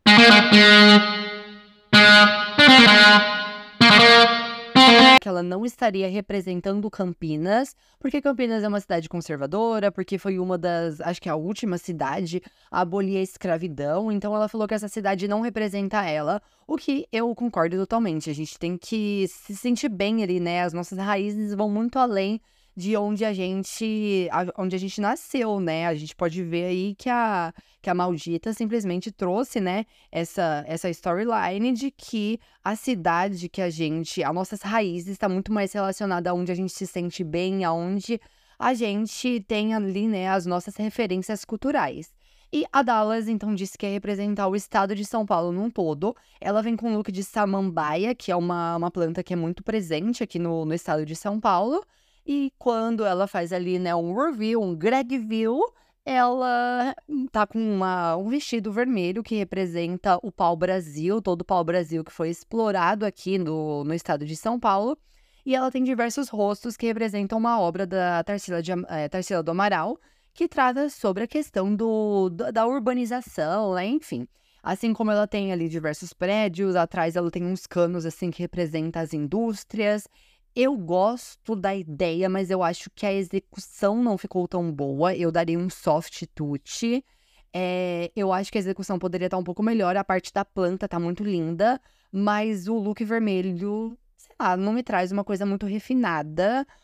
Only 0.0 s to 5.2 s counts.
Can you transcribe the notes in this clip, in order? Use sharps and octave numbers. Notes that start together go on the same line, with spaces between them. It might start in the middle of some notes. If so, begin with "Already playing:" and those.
G#3
A#3
G#3
G#3
G#3
D4
C4
A#3
G#3
A#3
G#3
A#3
C4
A#3
C4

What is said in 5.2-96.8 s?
que ela não estaria representando Campinas, porque Campinas é uma cidade conservadora, porque foi uma das, acho que a última cidade a abolir a escravidão. Então ela falou que essa cidade não representa ela, o que eu concordo totalmente. A gente tem que se sentir bem ali, né? As nossas raízes vão muito além de onde a gente onde a gente nasceu, né? A gente pode ver aí que a que a maldita simplesmente trouxe, né, essa essa storyline de que a cidade que a gente, as nossas raízes está muito mais relacionada a onde a gente se sente bem, aonde a gente tem ali, né, as nossas referências culturais. E a Dallas, então, disse que ia representar o estado de São Paulo num todo. Ela vem com um look de samambaia, que é uma, uma planta que é muito presente aqui no, no estado de São Paulo. E quando ela faz ali, né, um review, um Greg view, ela tá com uma, um vestido vermelho que representa o pau-brasil, todo o pau-brasil que foi explorado aqui no, no estado de São Paulo. E ela tem diversos rostos que representam uma obra da Tarsila, de, é, Tarsila do Amaral, que trata sobre a questão do, da urbanização, né? enfim. Assim como ela tem ali diversos prédios, atrás ela tem uns canos assim que representam as indústrias. Eu gosto da ideia, mas eu acho que a execução não ficou tão boa. Eu daria um soft touch. É, eu acho que a execução poderia estar um pouco melhor. A parte da planta tá muito linda, mas o look vermelho, sei lá, não me traz uma coisa muito refinada,